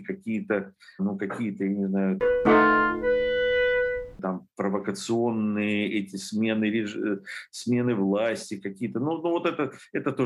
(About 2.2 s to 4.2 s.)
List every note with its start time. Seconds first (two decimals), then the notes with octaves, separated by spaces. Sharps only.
2.21 B4
2.45 A3 D#4 F4 F#5
3.02 B4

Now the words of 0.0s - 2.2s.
какие-то, ну, какие-то, я не знаю,